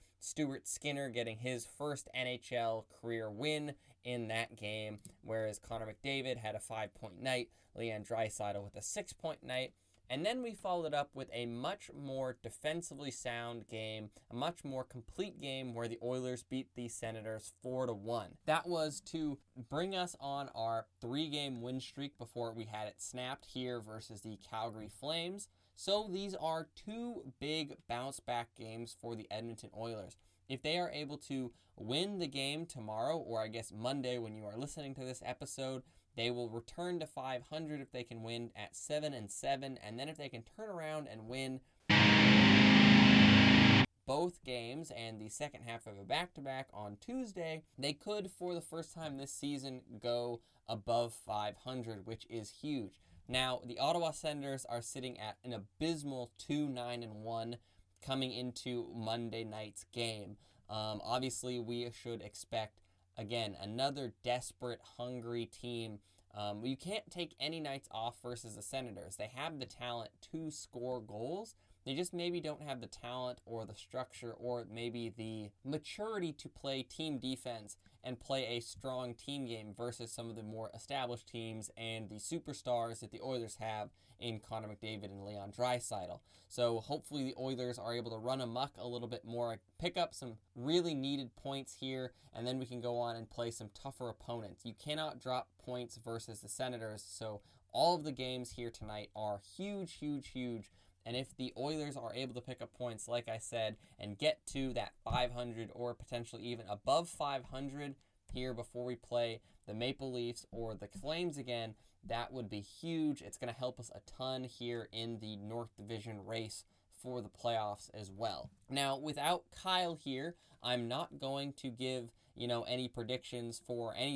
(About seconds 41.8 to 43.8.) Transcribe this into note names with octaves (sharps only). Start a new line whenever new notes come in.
G#2 C3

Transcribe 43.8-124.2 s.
both games and the second half of a back to back on Tuesday, they could, for the first time this season, go above 500, which is huge. Now, the Ottawa Senators are sitting at an abysmal 2 9 and 1 coming into Monday night's game. Um, obviously, we should expect, again, another desperate, hungry team. Um, you can't take any nights off versus the Senators. They have the talent to score goals. They just maybe don't have the talent or the structure or maybe the maturity to play team defense and play a strong team game versus some of the more established teams and the superstars that the Oilers have in Connor McDavid and Leon Draisaitl. So hopefully the Oilers are able to run amok a little bit more, pick up some really needed points here, and then we can go on and play some tougher opponents. You cannot drop points versus the Senators, so all of the games here tonight are huge, huge, huge and if the Oilers are able to pick up points, like I said, and get to that 500 or potentially even above 500 here before we play the Maple Leafs or the Flames again, that would be huge. It's going to help us a ton here in the North Division race for the playoffs as well. Now, without Kyle here, I'm not going to give, you know, any predictions for any